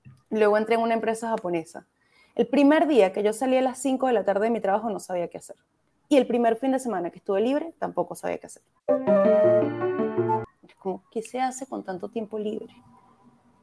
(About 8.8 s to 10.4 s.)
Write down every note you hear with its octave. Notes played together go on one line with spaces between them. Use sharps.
C4 D5
G3 D#5
D5
A3 D#5
A#2
D4
F#4
A3
A#2
A5